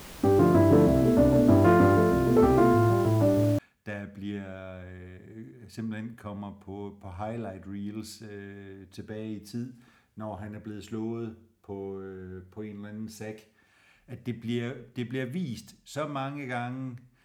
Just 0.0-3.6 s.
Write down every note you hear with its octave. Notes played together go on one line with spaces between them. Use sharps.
G2 G4
D3 F3 A3 F4
G2 E4
D3 F3 A3
C2
B2 A3
C2 D4
B2 A3 D4
G2 E4
F3 A3 F4
G2
F3 A3
C2
B2 A3
A4
C2 G4
B2 A3 F4
A2
G3
A2 E4
G3 D4
A2